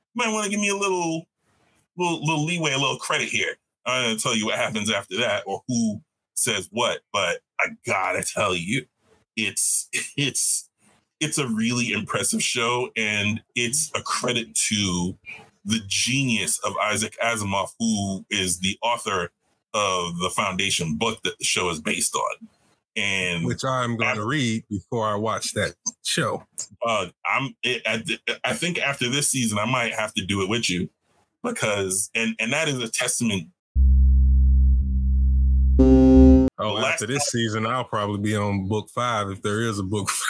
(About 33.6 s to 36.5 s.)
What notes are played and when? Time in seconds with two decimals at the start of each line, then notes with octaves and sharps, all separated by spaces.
33.76 C2
34.81 C2
35.79 C3
36.16 C#2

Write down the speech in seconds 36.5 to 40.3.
Oh, after this season, I'll probably be on book five if there is a book.